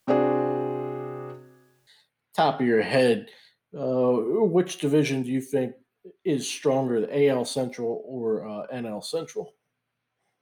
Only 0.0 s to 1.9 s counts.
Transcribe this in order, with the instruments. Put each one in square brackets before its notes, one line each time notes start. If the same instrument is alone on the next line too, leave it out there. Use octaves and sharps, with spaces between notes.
[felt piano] C3 C4 D4 F#4 G#4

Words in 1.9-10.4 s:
top of your head, uh, which division do you think is stronger, the AL Central or uh, NL Central?